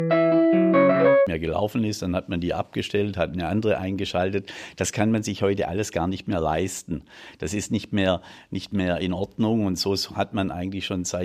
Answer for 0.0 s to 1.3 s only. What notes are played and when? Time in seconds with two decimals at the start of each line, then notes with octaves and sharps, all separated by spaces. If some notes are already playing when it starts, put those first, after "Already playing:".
Already playing: E3
0.11 E4 E5
0.32 E4
0.53 F#3
0.73 C#3 C#5
0.89 E5
0.94 C#3
1.00 B4
1.04 C#5